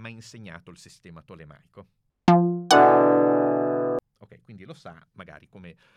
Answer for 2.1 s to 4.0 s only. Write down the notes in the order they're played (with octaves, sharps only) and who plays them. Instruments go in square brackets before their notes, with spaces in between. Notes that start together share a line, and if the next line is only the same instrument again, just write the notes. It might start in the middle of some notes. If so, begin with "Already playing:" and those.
[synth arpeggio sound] F3
[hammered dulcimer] B2 D3 E3 [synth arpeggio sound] F#5